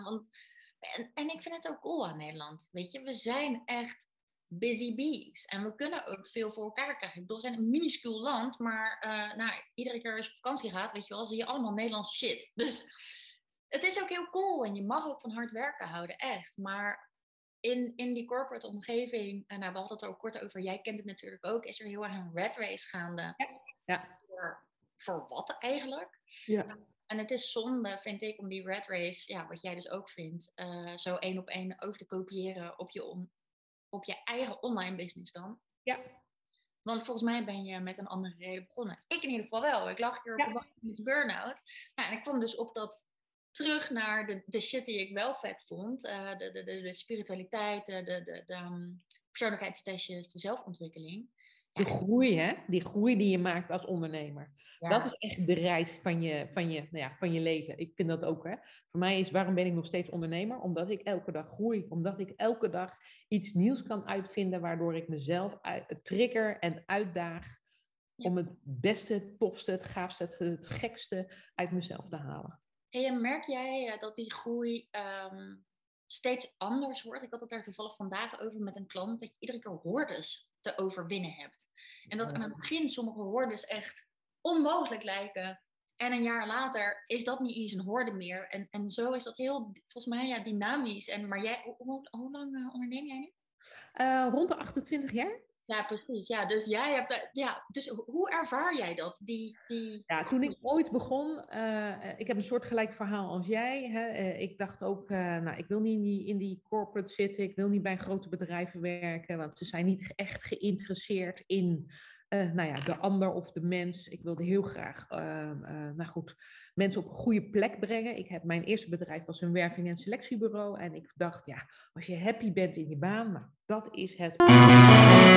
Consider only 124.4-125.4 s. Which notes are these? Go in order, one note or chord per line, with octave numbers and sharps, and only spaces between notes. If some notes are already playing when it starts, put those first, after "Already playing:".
Already playing: F4
B2
B2
A3
F#3